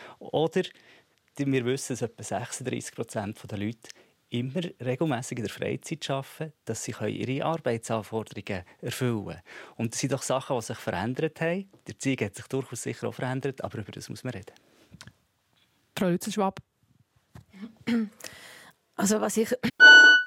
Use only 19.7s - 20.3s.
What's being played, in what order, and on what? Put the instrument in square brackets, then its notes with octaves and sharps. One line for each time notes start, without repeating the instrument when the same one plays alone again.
[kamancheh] F#6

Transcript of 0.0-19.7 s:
Oder wir wissen, dass etwa 36 Prozent der Leute immer regelmäßig in der Freizeit arbeiten, dass sie ihre Arbeitsanforderungen erfüllen können. Und das sind doch Sachen, die sich verändert haben. Die Erziehung hat sich durchaus sicher auch verändert, aber über das muss man reden. Frau Lützelschwab. Also was ich